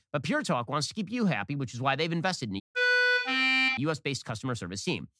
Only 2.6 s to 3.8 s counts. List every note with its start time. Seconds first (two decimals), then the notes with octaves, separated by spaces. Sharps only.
2.75 B4
3.26 C4